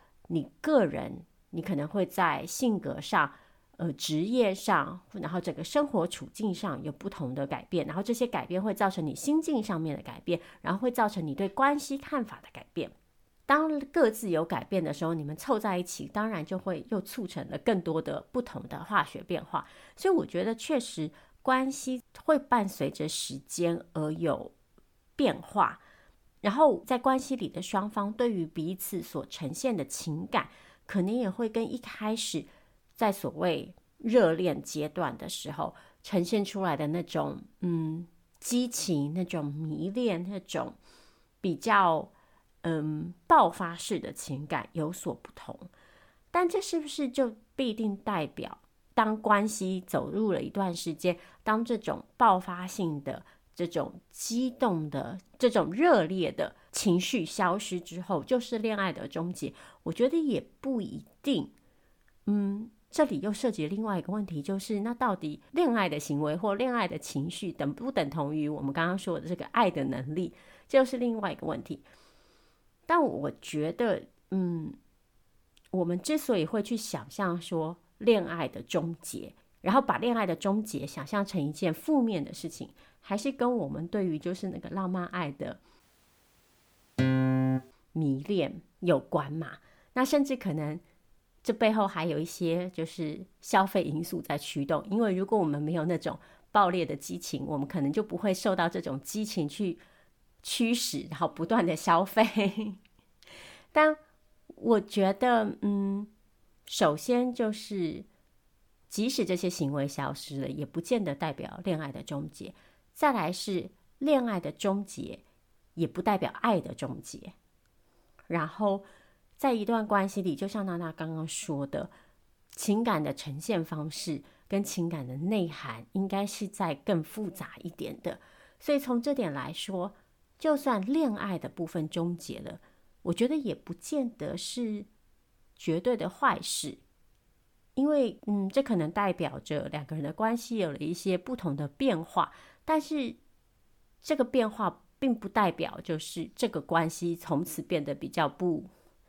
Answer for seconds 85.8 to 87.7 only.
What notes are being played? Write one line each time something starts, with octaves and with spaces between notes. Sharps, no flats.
C3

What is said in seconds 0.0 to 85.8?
你个人，你可能会在性格上、呃职业上，然后整个生活处境上有不同的改变，然后这些改变会造成你心境上面的改变，然后会造成你对关系看法的改变。当各自有改变的时候，你们凑在一起，当然就会又促成了更多的不同的化学变化。所以我觉得，确实关系会伴随着时间而有变化。然后在关系里的双方对于彼此所呈现的情感，可能也会跟一开始在所谓热恋阶段的时候呈现出来的那种嗯激情、那种迷恋、那种比较。嗯，爆发式的情感有所不同，但这是不是就必定代表，当关系走入了一段时间，当这种爆发性的、这种激动的、这种热烈的情绪消失之后，就是恋爱的终结？我觉得也不一定。嗯，这里又涉及另外一个问题，就是那到底恋爱的行为或恋爱的情绪等不等同于我们刚刚说的这个爱的能力？这就是另外一个问题。但我觉得，嗯，我们之所以会去想象说恋爱的终结，然后把恋爱的终结想象成一件负面的事情，还是跟我们对于就是那个浪漫爱的